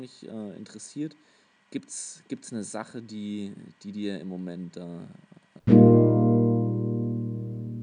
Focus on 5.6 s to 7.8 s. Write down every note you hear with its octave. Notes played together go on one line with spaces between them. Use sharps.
A#2 G3 G#3 A#3 D#4 F4